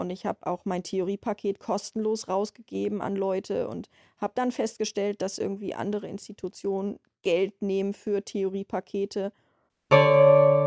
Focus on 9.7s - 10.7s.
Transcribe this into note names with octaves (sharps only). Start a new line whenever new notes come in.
D3 C#5 D5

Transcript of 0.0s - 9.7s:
Und ich habe auch mein Theoriepaket kostenlos rausgegeben an Leute und habe dann festgestellt, dass irgendwie andere Institutionen Geld nehmen für Theoriepakete,